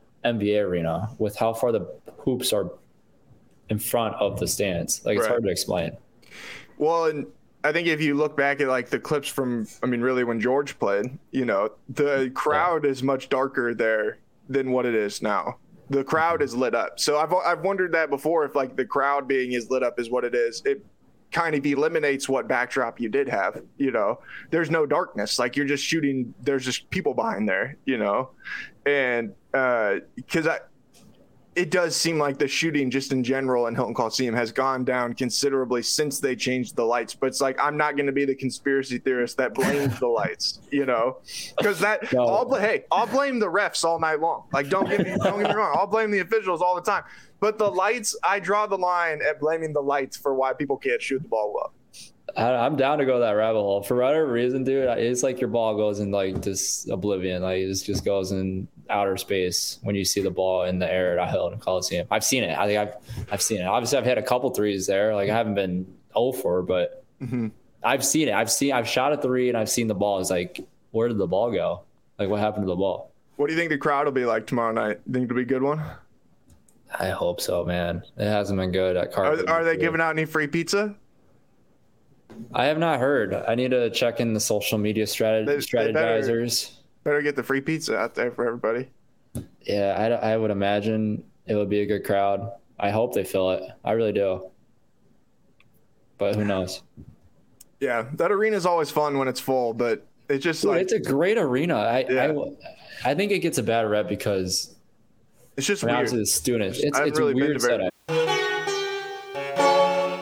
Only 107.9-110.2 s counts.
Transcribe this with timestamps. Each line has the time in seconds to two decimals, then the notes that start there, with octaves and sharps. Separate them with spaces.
108.09 D#3
108.27 F#4 G#4
108.67 G4
109.35 C#3
109.56 F3 C#4 A4